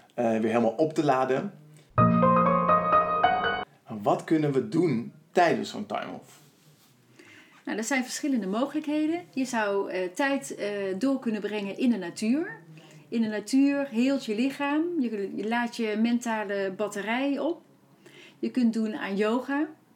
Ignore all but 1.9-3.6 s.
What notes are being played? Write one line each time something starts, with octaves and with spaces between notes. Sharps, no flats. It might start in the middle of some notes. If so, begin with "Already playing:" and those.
A#2 F3 A#3 D#5 D#6
C5 C6
D#6
C#5 C#6
D#5 D#6
D#5 D#6
F#5 F#6
F#6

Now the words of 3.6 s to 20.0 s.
Wat kunnen we doen tijdens zo'n time-off? Nou, er zijn verschillende mogelijkheden. Je zou eh, tijd eh, door kunnen brengen in de natuur. In de natuur heelt je lichaam. Je, je laat je mentale batterij op. Je kunt doen aan yoga.